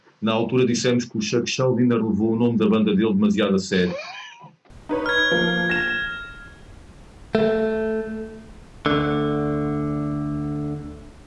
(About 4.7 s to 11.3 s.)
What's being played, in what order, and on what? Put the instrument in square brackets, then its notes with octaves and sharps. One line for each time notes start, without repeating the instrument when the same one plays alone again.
[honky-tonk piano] D#4 B4 C#5
[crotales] F6 G#6
[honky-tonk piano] F3 A#3
A#6 E7
[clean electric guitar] A3
D2 D3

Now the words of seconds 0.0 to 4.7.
na altura dissemos que o Chuck Schuldiner levou o nome da banda dele demasiado a sério